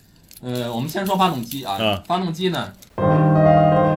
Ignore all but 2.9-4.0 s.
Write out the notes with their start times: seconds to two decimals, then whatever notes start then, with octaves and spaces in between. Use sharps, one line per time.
2.98 G2 D#3 C5
3.35 D#5
3.46 F5
3.57 D#5
3.72 D#3 C5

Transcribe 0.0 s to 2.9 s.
呃，我们先说发动机啊，啊。发动机呢，